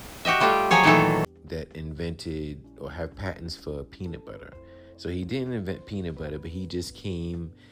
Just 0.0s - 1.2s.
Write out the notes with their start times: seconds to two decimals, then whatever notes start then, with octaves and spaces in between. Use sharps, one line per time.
0.25 F#4 G4 D#5 E5
0.40 G3 A3 F4 G4
0.71 F3 F#3 G#4 C#5
0.84 A#2 D#3 E3 F#3 A3 A4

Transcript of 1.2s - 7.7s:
that invented or have patents for peanut butter. So he didn't invent peanut butter, but he just came